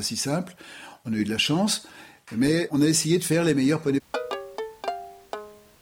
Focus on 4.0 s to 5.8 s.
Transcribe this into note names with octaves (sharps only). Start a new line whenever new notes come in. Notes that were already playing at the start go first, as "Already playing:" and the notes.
A#4 B4 D#5
G4 C#5
A4
G4 F5
G#3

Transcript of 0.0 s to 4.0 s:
si simple. On a eu de la chance, mais on a essayé de faire les meilleurs poneys